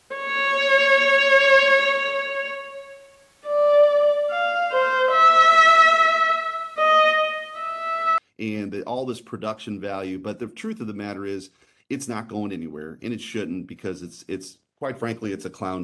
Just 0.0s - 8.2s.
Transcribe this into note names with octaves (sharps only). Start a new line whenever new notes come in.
C#5
D5
F5
C5
E5
D#5
E5